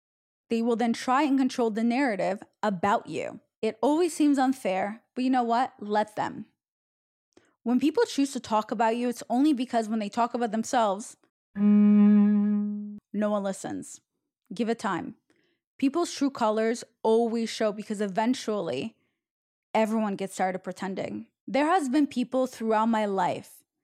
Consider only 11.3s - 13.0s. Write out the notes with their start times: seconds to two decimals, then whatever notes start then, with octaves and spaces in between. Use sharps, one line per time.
11.57 G#3